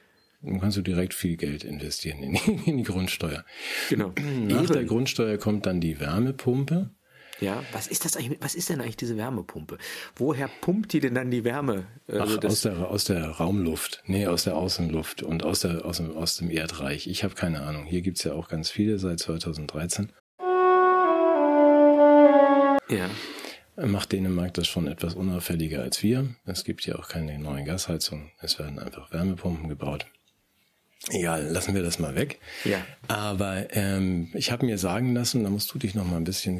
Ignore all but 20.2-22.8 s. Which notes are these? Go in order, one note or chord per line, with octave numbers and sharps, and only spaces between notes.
F#4
E4
D4
D4
C#4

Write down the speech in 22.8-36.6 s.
ja. Macht Dänemark das schon etwas unauffälliger als wir. Es gibt ja auch keine neuen Gasheizungen. Es werden einfach Wärmepumpen gebaut. Egal, lassen wir das mal weg. Ja. Aber ähm, ich habe mir sagen lassen, da musst du dich noch mal ein bisschen